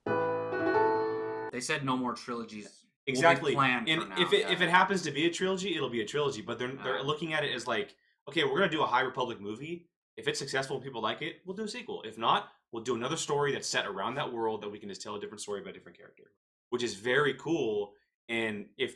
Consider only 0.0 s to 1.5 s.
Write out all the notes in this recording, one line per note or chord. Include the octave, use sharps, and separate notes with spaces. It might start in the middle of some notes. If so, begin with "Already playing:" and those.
A1 A2 E3 B4
F#4
E4
F#4
A4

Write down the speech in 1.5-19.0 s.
They said no more trilogies. Exactly. planned and now, if it yeah. if it happens to be a trilogy, it'll be a trilogy. But they're they're looking at it as like, okay, we're gonna do a High Republic movie. If it's successful and people like it, we'll do a sequel. If not, we'll do another story that's set around that world that we can just tell a different story about a different character, which is very cool. And if